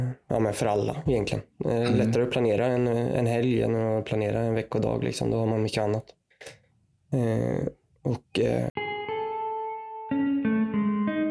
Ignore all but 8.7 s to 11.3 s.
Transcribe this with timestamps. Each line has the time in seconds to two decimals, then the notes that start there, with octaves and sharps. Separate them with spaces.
8.77 G#4
9.09 A4
10.11 C#4
10.45 A3
10.74 G#3
11.07 D#4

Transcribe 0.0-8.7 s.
ja, men för alla egentligen. Eh, Lättare att planera en, en helg än att planera en veckodag. Liksom. Då har man mycket annat. Och